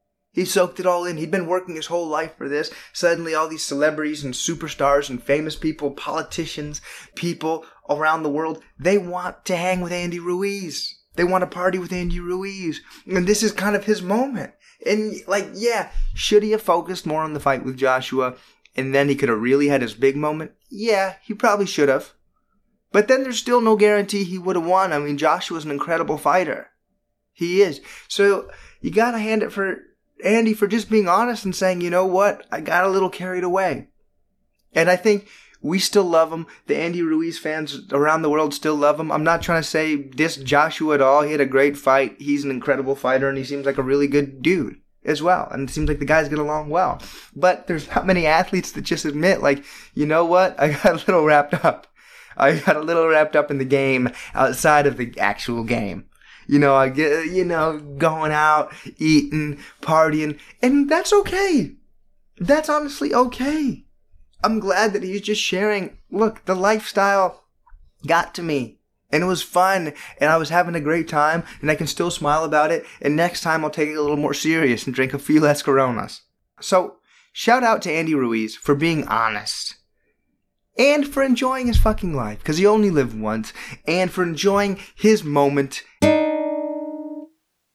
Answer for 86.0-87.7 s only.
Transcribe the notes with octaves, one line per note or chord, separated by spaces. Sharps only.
D4 D#4